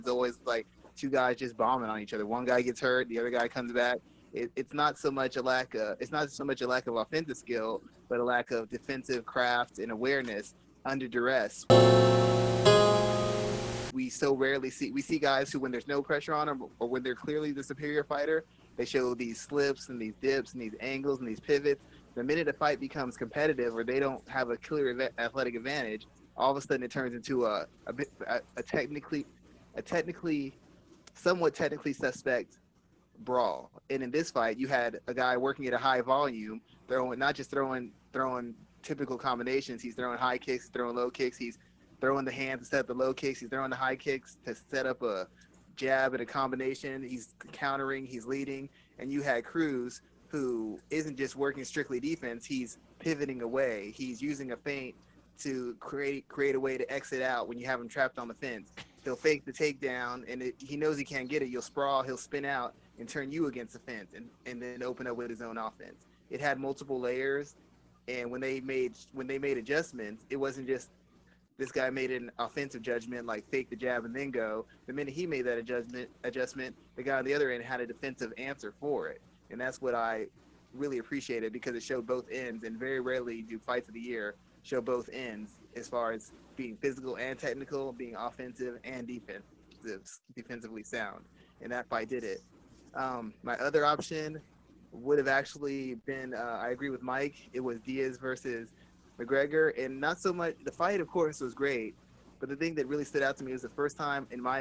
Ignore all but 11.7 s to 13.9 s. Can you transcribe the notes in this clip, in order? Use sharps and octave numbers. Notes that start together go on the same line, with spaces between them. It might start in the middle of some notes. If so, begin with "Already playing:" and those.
Already playing: A#2 F#3 A3 C4 A4
G#3 G#4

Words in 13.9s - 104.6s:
We so rarely see we see guys who when there's no pressure on them or when they're clearly the superior fighter, they show these slips and these dips and these angles and these pivots. The minute a fight becomes competitive or they don't have a clear athletic advantage, all of a sudden it turns into a a, a, technically a technically somewhat technically suspect brawl. And in this fight, you had a guy working at a high volume, throwing not just throwing throwing typical combinations. He's throwing high kicks, throwing low kicks. He's throwing the hands to set up the low kicks. He's throwing the high kicks to set up a jab and a combination. He's countering. He's leading. And you had Cruz, who isn't just working strictly defense. He's pivoting away. He's using a feint to create create a way to exit out when you have him trapped on the fence. He'll fake the takedown, and it, he knows he can't get it. You'll sprawl. He'll spin out and turn you against the fence and, and then open up with his own offense. It had multiple layers and when they made when they made adjustments, it wasn't just this guy made an offensive judgment like fake the jab and then go. The minute he made that adjustment adjustment, the guy on the other end had a defensive answer for it. And that's what I really appreciated because it showed both ends and very rarely do fights of the year show both ends as far as being physical and technical, being offensive and defensive defensively sound. And that fight did it. Um, my other option would have actually been uh, I agree with Mike. It was Diaz versus McGregor, and not so much the fight. Of course, was great, but the thing that really stood out to me was the first time, in my